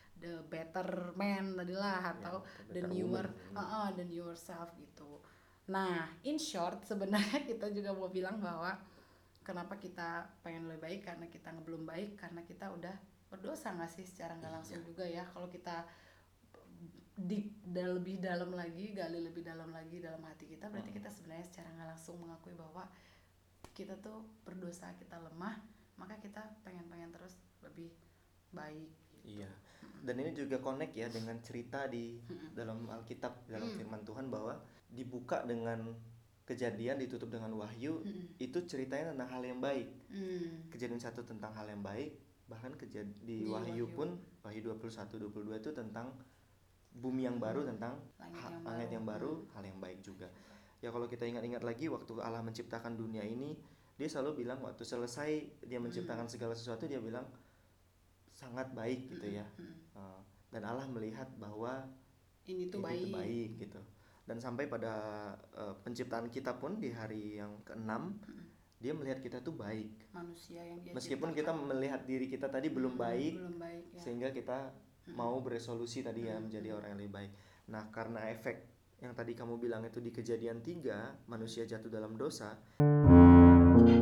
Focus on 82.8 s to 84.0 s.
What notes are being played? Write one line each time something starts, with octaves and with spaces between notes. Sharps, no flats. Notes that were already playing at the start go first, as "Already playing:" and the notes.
Already playing: D3
F2
A#2